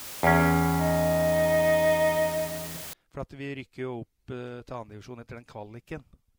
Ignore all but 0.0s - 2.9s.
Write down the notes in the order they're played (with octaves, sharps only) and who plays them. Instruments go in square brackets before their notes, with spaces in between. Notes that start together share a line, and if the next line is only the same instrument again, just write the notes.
[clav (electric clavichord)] E2 C#4
[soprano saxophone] D#4